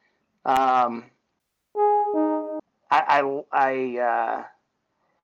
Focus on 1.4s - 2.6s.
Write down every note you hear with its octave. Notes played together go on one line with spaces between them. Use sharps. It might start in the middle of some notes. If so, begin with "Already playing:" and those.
G#4
D#4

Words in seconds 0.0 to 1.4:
Um,